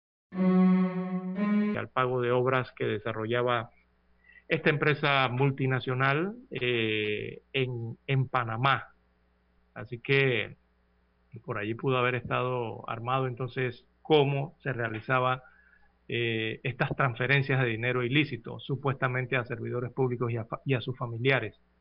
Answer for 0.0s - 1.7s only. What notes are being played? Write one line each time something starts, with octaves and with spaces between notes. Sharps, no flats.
F#3
G#3